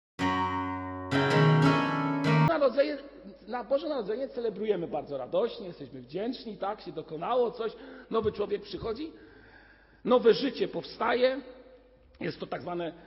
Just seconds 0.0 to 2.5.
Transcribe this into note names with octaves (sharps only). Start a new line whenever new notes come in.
F#2 F#3 A#5
C#3 F#3 D#4 E4 G5
B2 D#3 F3 G#3
C#4 D4 E4 A4 D#5
D#3 A3 A#3 A#4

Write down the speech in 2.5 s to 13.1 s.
Narodzenie, na Boże Narodzenie celebrujemy bardzo radośnie, jesteśmy wdzięczni, tak, się dokonało coś, nowy człowiek przychodzi, nowe życie powstaje. Jest to tak zwane